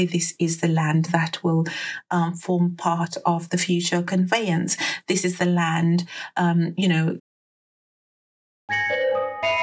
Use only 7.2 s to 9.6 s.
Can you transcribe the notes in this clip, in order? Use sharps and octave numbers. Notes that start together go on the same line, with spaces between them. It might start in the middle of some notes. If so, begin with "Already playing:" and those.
G#5 G#6 A#6 C#7 F#7
B4 C5 D5
G#5 D#6
E5 B5 C7 C#7 D#7 F7